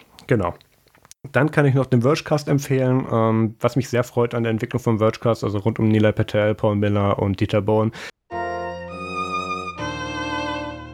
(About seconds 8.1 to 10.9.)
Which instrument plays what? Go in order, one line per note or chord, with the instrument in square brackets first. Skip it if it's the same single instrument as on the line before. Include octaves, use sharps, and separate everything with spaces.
[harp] F2 [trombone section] A3 F4 A#4 [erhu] A#5
[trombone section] F#2 [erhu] D#6
[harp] D#2 A#2 [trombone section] D4 [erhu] C5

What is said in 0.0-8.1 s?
Genau. Dann kann ich noch den Vergecast empfehlen, ähm, was mich sehr freut an der Entwicklung vom Vergecast, also rund um Nilay Patel, Paul Miller und Dieter Bohn,